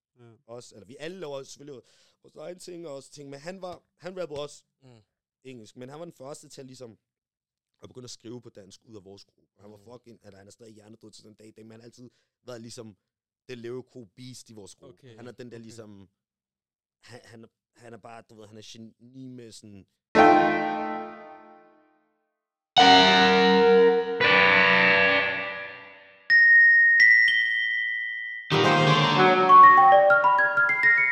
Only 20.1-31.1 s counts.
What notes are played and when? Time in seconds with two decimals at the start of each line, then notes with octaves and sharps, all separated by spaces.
20.15 A3 D#4 F4 G5
22.78 A#4 F#5
24.21 B4 D5
26.30 A#6
27.00 B6
27.28 G7
28.52 A#2 D#3 B3 G4
28.64 G#3 A#3 C5
28.87 D3 C#5
29.03 A#5
29.17 F#3
29.49 C#6
29.63 A#6
29.77 G5
29.92 D5
30.10 F6
30.24 B5
30.39 G#6
30.57 F6
30.69 C7
30.83 A#6
30.98 C#7